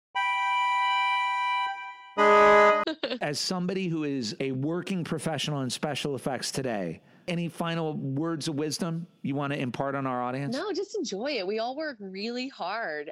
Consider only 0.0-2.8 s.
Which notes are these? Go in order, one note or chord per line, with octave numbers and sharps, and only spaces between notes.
G5 B5
G#3 D4 G#4 D#5 B5 D#6